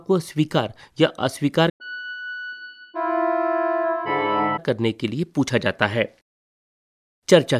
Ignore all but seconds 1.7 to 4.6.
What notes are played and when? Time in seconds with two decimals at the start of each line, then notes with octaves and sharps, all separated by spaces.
1.81 F#6
2.95 E4 F4
4.05 G#2 D3 A4 B5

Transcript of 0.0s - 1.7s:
को स्वीकार या अस्वीकार